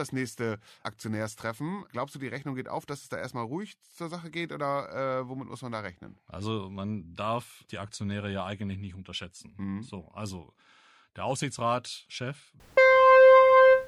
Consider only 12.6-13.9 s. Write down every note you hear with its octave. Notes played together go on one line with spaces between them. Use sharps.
C5